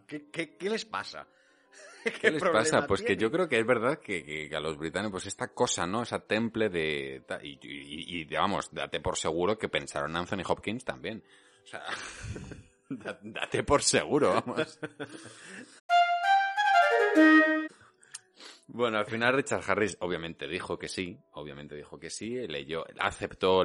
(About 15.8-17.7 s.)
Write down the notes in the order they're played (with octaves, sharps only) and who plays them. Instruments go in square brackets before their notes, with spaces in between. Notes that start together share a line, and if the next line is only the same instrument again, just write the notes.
[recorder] F5
G5
G#5
G5
F5
D5
A#4
G#4
D#4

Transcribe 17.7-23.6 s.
Bueno, al final Richard Harris obviamente dijo que sí, obviamente dijo que sí, leyó, aceptó